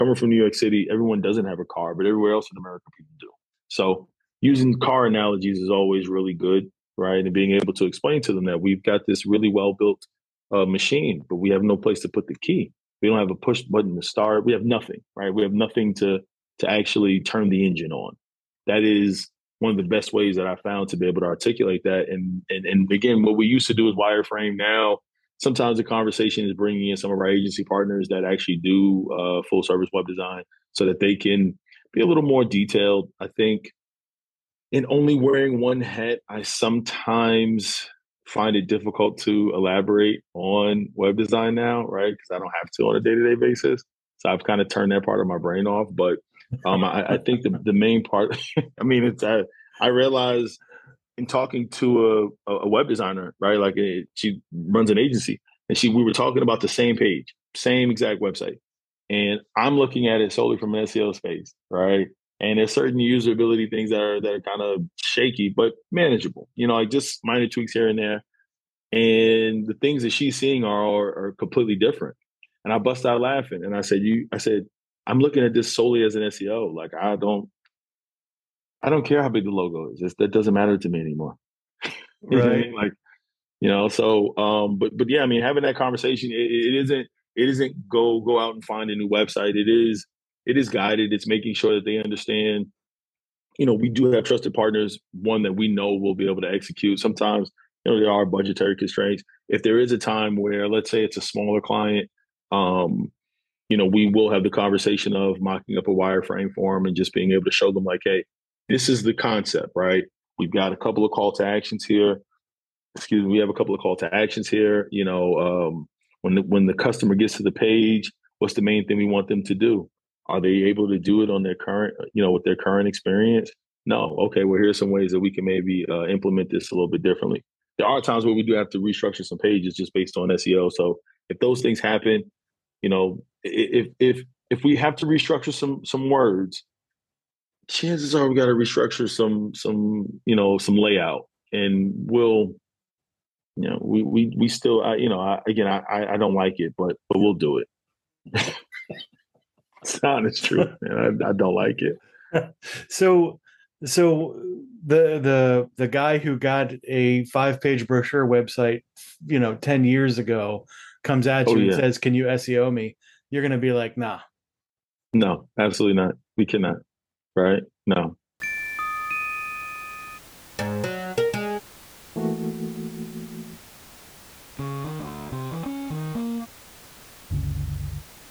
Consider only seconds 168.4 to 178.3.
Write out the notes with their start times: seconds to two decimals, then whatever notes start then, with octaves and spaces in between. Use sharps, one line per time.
168.42 A6 D7
168.79 D#6
169.11 D#7
170.59 G#2
170.84 F#3
171.18 A#4
171.34 G#3
172.16 E3 A3 A#3 F#4
174.59 C#3
174.84 D#3
174.99 D2
175.32 C3
175.51 E3
175.66 C#4
175.90 D#3
176.15 A#3
177.31 G1 D2 C#3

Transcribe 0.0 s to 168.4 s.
coming from New York City, everyone doesn't have a car, but everywhere else in America, people do. So using car analogies is always really good, right? And being able to explain to them that we've got this really well built uh, machine, but we have no place to put the key. We don't have a push button to start. We have nothing, right? We have nothing to to actually turn the engine on. That is one of the best ways that I found to be able to articulate that. And and and again, what we used to do is wireframe. Now, sometimes the conversation is bringing in some of our agency partners that actually do uh, full service web design, so that they can be a little more detailed. I think in only wearing one hat, I sometimes find it difficult to elaborate on web design now, right? Because I don't have to on a day to day basis. So I've kind of turned that part of my brain off. But um, I, I, think the, the main part, I mean, it's uh, I realize in talking to a, a web designer, right? Like a, she runs an agency, and she we were talking about the same page, same exact website, and I'm looking at it solely from an SEO space, right? And there's certain usability things that are that are kind of shaky, but manageable. You know, like just minor tweaks here and there. And the things that she's seeing are, are, are completely different. And I bust out laughing, and I said, "You," I said, "I'm looking at this solely as an SEO. Like I don't, I don't care how big the logo is. It's, that doesn't matter to me anymore. right? Like, you know. So, um, but but yeah, I mean, having that conversation, it, it isn't it isn't go go out and find a new website. It is it is guided. It's making sure that they understand. You know, we do have trusted partners. One that we know will be able to execute. Sometimes, you know, there are budgetary constraints. If there is a time where, let's say, it's a smaller client, um, you know, we will have the conversation of mocking up a wireframe for them and just being able to show them, like, hey, this is the concept, right? We've got a couple of call to actions here. Excuse me, we have a couple of call to actions here. You know, um, when the, when the customer gets to the page, what's the main thing we want them to do? Are they able to do it on their current, you know, with their current experience? No. Okay. Well, here's some ways that we can maybe uh, implement this a little bit differently. There are times where we do have to restructure some pages just based on SEO. So if those things happen, you know, if if if we have to restructure some some words, chances are we got to restructure some some you know some layout, and we'll you know we we we still I, you know I, again I I don't like it, but but we'll do it. it's honest truth. I, I don't like it. so so the the the guy who got a five page brochure website you know 10 years ago comes at oh, you yeah. and says can you seo me you're going to be like nah. No absolutely not. We cannot right? No